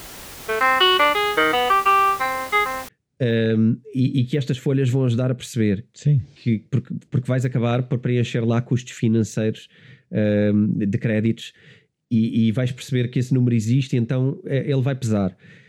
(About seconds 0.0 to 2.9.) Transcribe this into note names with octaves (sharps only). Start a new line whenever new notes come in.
A3
C4
F#4
D4
G#4
D#3
B3
G4
G4
C4
G#4
C4